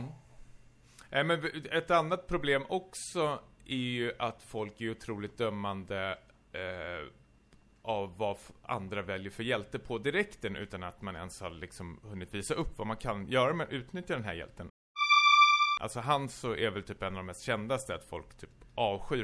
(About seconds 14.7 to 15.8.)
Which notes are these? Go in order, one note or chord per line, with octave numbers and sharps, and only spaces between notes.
D6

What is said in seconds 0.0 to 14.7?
Mm. Äh, men ett annat problem också är ju att folk är otroligt dömande eh, av vad andra väljer för hjälte på direkten utan att man ens har liksom hunnit visa upp vad man kan göra med att utnyttja den här hjälten.